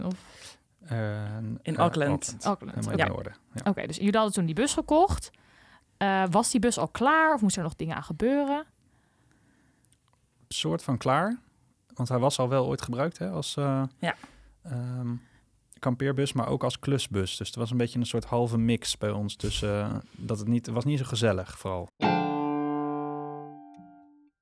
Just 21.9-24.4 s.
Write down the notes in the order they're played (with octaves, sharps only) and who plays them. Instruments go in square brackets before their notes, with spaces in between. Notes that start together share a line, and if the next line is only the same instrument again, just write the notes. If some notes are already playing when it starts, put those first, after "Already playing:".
[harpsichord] G#2 D#3 F3 [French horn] D3 [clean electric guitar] D4 A5 [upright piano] F5 G5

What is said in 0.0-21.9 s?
Of... Eh, In eh, Auckland. Auckland, in ja. Oké, dus jullie hadden toen die bus gekocht. Eh, was die bus al klaar of moesten er nog dingen aan gebeuren? soort van klaar. Want hij was al wel ooit gebruikt hè, als eh, Ja. ehm, kampeerbus, maar ook als klusbus. Dus het was een beetje een soort halve mix bij ons. Dus eh, dat het niet, het was niet zo gezellig vooral.